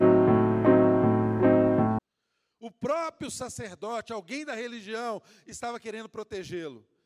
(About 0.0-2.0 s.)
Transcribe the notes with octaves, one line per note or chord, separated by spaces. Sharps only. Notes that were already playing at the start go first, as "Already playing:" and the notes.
Already playing: A2 F#3 C4 D#4
A2
F#3 C4 D#4
A2
F#3 C4 D#4
A2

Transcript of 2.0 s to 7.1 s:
O próprio sacerdote, alguém da religião, estava querendo protegê-lo,